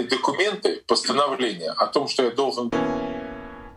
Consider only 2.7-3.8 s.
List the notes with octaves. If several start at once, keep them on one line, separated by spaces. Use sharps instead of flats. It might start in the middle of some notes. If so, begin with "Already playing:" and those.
B2 E3 A#3 C#4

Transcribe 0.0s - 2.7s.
документы, постановление о том, что я должен